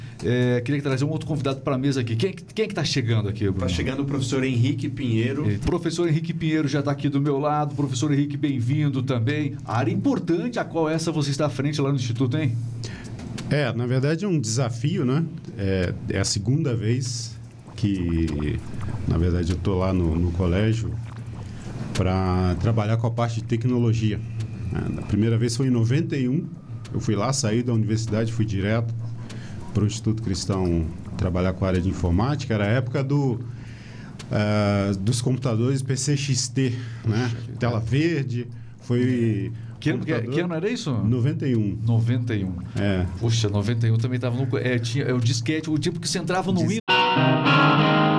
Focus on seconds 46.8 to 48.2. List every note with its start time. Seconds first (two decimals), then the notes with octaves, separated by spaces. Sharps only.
46.89 F#4 B4 A#5
47.16 C3 D#3 D#4
47.45 D3 D#3 G#3 C4 C#4 C#5
47.77 D#3 G#3 A#3 C4